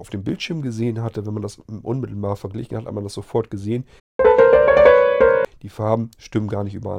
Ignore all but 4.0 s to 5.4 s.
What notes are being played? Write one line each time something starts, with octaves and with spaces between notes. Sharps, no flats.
C5
A4 B4
A#4 C5
C5 D5
C#5
D5
B4 C#5
A#4 C5